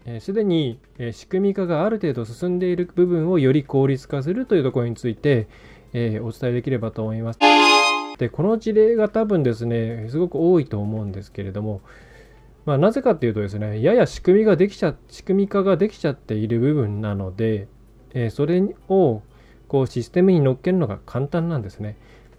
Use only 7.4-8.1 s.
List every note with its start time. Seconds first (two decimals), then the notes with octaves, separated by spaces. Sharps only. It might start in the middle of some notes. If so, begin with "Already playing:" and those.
Already playing: D4 F4 G#4
7.60 C6 D#6